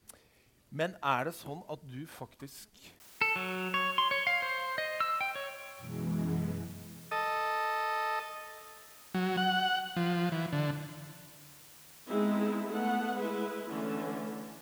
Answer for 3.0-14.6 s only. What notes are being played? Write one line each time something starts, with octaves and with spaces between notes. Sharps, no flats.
A4
F#3
C#5
C6
C#5
F5
C5
D#5
E6
G5
C#5
F#2 B2 E3 G#3
A4 D#5
F#3
F#5
F3
E3
D3
G#3 B3 C4 D#4 E4
A3 B3 F#5
G#3 E4 B4
D3 E3 A3 C#4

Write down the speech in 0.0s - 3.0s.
Men er det sånn at du faktisk